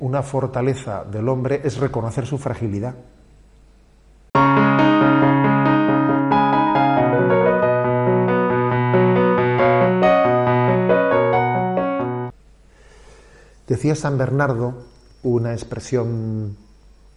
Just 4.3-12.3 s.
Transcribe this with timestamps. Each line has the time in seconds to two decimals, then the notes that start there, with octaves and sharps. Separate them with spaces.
4.35 C#3 A#5 C#6
4.57 G#3
4.79 D#4
5.01 C#3
5.22 C#3
5.44 G#3
5.65 D#4
5.88 C#3
6.09 C#3
6.31 G#3 G#5 B5
6.53 D#4 G#5 B5
6.67 A#5
6.75 C#3 F5 G#5
6.96 B2 D#5 F#5
7.13 B4
7.19 F#3
7.30 A#4 C#5
7.41 B3 B4 D#5
7.62 B2 B4 D#5
7.84 B2
8.07 F#3
8.28 B3
8.50 B2
8.71 B2
8.94 F#3
9.16 B3
9.38 B2
9.58 B2 C#5 F5
9.81 F#3
10.02 C#4 D#5 F#5
10.25 B2
10.47 B2
10.68 F#3
10.89 C#4 B4 D#5
11.11 B2 A#4 C#5
11.33 B2 F#5 A#5
11.55 F#3
11.77 C#4
11.99 B2